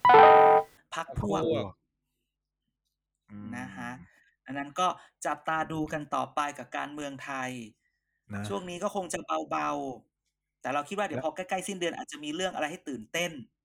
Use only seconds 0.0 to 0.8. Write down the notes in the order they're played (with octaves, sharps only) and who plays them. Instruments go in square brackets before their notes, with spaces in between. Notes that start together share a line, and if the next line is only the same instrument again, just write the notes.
[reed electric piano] B5
F#5
A4
G5
D#5